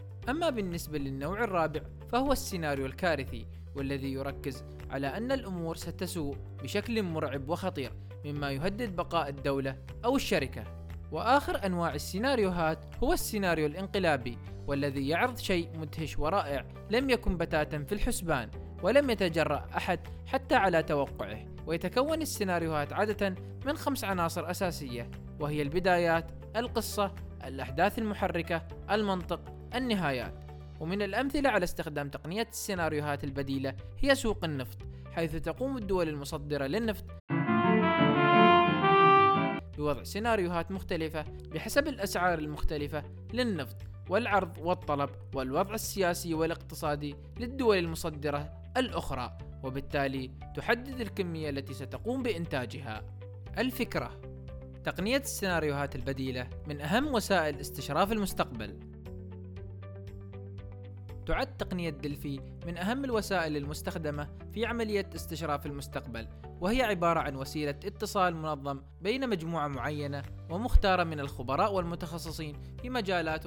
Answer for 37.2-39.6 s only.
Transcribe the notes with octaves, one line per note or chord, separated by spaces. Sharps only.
C#3 E3
A2 F4
F#3 A3
F#2 E4
C#3 E3 A3 D4
D3 F4
F#3 A3 C#4
F#2
D#3 G#3 C4
E2 G4
C#3 E3
G#2
E3 G#3 C#4 E4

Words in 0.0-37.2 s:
أما بالنسبة للنوع الرابع فهو السيناريو الكارثي والذي يركز على أن الأمور ستسوء بشكل مرعب وخطير مما يهدد بقاء الدولة أو الشركة. وآخر أنواع السيناريوهات هو السيناريو الانقلابي والذي يعرض شيء مدهش ورائع لم يكن بتاتا في الحسبان. ولم يتجرأ أحد حتى على توقعه ويتكون السيناريوهات عادة من خمس عناصر أساسية وهي البدايات القصة الأحداث المحركة المنطق النهايات. ومن الأمثلة على استخدام تقنية السيناريوهات البديلة هي سوق النفط حيث تقوم الدول المصدرة للنفط